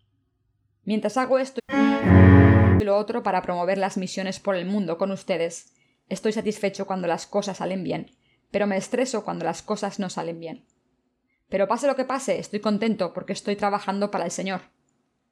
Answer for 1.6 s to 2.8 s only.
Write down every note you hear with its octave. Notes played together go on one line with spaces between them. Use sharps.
A3 C#4
F#2 A2 C#3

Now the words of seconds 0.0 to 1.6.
Mientras hago esto